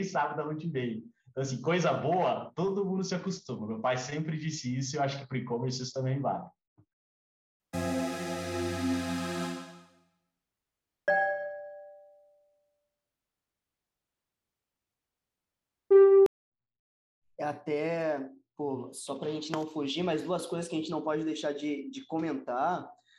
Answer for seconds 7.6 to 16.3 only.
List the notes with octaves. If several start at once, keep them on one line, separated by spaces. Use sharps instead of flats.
F#2 F3 C4 E5 G#5 D#6
D5 G5
G4